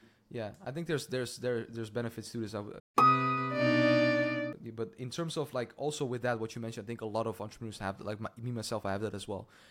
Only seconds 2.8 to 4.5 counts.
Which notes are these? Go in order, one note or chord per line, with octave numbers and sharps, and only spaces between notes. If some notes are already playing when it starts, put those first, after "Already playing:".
C3 B4 D#6
B2 D4 D#4 D5